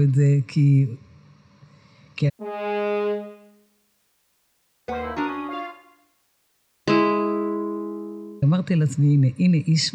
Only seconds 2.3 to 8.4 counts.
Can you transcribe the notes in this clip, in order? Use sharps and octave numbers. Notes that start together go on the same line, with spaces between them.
G#3
D#2 A#3 B4 C5 F#5
E4
D4 F#4 A#4 D#6
C#4
F4 C#5 F5
G#3 E4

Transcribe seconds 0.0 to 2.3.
את זה, כי... כי